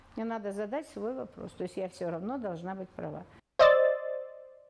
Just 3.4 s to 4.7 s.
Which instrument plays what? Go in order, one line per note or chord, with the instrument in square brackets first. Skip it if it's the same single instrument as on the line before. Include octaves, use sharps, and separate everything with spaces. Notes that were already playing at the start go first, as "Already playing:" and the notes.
[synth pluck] C5 D5 D#5 E6 A6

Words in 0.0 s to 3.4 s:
мне надо задать свой вопрос. То есть я все равно должна быть права.